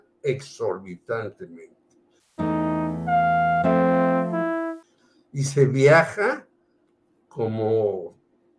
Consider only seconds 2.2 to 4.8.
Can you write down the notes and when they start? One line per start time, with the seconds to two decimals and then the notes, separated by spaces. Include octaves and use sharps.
2.39 E2 E3 A3 D#4
3.08 F5
3.64 F3 A3 C4 E5
4.32 E4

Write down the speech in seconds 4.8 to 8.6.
y se viaja como